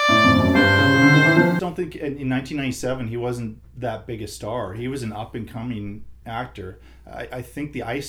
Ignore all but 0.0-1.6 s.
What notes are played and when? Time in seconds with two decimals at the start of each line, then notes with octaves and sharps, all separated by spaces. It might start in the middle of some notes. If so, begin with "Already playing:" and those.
Already playing: D5
0.09 A2
0.24 F2
0.34 F2
0.39 F#2
0.55 G2 C5
0.79 C#3
0.94 C#3
1.02 D3
1.13 D#3
1.25 E3
1.36 F3